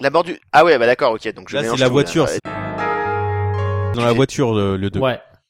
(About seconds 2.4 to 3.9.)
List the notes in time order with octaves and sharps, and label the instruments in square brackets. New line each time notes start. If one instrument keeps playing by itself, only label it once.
[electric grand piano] G#1 E5 [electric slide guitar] F#3 D#4 A4
[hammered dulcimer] G#4 A#4 [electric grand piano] F5 G#5 E6
[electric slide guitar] G2
[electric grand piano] C#5 C6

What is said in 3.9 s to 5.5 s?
dans la voiture le, le 2. Ouais